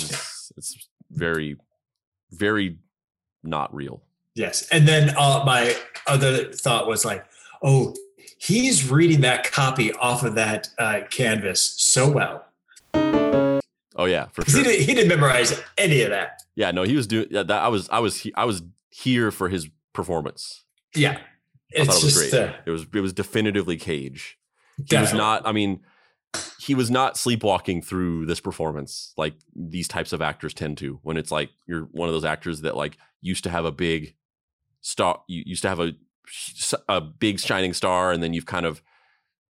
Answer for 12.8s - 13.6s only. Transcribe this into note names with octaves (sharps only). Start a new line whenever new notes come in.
C#3 D#4
A3 D4
C#3 C#4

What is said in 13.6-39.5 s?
Oh yeah, for sure. He, didn't, he didn't memorize any of that. Yeah, no, he was doing yeah, that. I was, I was, he, I was here for his performance. Yeah. I thought it was just great. uh, it was, it was definitively Cage. He was not. I mean, he was not sleepwalking through this performance like these types of actors tend to. When it's like you're one of those actors that like used to have a big star, you used to have a a big shining star, and then you've kind of